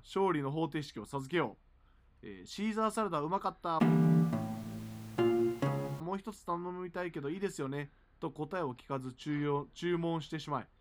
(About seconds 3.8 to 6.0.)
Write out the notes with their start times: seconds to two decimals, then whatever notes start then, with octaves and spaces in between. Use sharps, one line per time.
3.81 D3 E3 G3 A#3
4.33 A2
5.18 A#2 F4
5.62 C#2 C#3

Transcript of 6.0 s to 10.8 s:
もう一つ頼みたいけどいいですよね。と答えを聞かず注要注文してしまい。